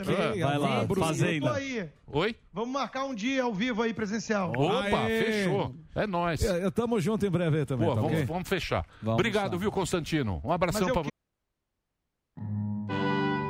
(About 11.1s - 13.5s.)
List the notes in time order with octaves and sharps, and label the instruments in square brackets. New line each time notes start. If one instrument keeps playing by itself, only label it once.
[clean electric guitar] D#2 G#2
[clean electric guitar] D2 D4 G4 [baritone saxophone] G2 [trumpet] B4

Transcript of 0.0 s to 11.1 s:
também. Vai lá, Eu tô Fazenda. aí. Oi? Vamos marcar um dia ao vivo aí, presencial. Opa, Aê! fechou. É nóis. É, eu tamo junto em breve também, Boa, tá vamos, ok? vamos fechar. Vamos Obrigado, lá. viu, Constantino? Um abração eu pra você.